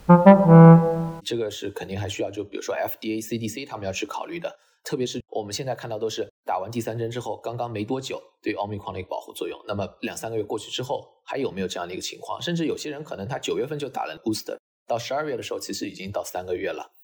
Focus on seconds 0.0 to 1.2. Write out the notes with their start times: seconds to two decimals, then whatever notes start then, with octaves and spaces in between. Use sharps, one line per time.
0.09 F3
0.26 G3
0.43 E3